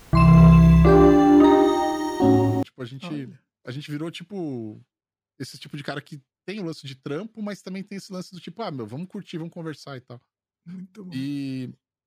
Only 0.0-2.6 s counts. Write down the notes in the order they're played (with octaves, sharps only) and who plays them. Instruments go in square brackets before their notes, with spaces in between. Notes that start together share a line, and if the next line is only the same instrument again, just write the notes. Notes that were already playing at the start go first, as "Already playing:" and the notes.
[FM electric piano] C2 [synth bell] E3 C6 E7
[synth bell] D4 [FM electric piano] F4 G4 G5
[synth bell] D#4 A#5
[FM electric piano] A2 C#4 F#4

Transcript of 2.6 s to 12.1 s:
Tipo, a gente, Olha. a gente virou, tipo, esse tipo de cara que tem o lance de trampo, mas também tem esse lance do tipo, ah, meu, vamos curtir, vamos conversar e tal. Muito bom. E,